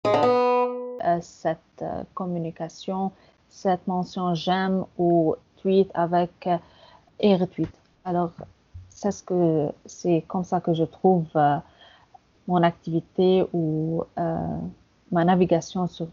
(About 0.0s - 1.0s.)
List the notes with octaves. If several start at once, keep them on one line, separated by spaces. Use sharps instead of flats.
G#3
D3
B3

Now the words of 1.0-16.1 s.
euh, cette euh, communication, cette mention j'aime ou tweet avec et retweet. Alors, c'est ce c'est comme ça que je trouve mon activité ou ma navigation sur